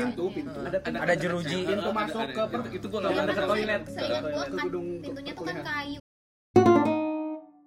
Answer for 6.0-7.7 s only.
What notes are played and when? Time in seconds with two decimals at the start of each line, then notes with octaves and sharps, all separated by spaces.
6.56 F#4
6.66 F4
6.75 D4
6.85 D#4